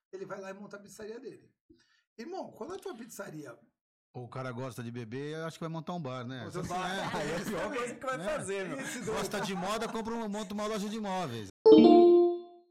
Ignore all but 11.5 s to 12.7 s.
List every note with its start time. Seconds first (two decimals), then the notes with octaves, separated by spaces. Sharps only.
11.66 A4
11.72 D#4
11.78 A#3
11.84 F4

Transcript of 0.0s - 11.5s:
ele vai lá e monta a pizzaria dele. Irmão, quando a tua pizzaria... O cara gosta de beber, eu acho que vai montar um bar, né? Monta um Assim, bar. é. Aí é a pior coisa que vai Né? fazer, meu. Esse doido Gosta de moda, compra uma, monta uma loja de imóveis.